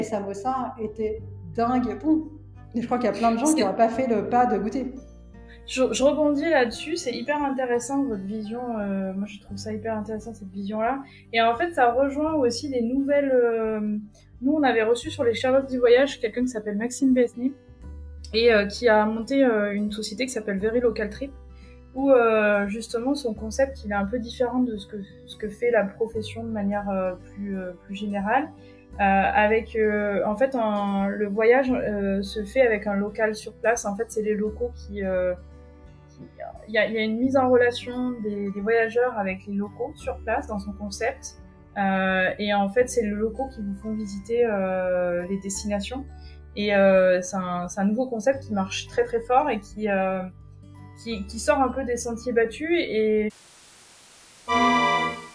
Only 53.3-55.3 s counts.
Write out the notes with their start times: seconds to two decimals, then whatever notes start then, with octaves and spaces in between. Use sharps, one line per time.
54.49 E2 A#3 B5 D6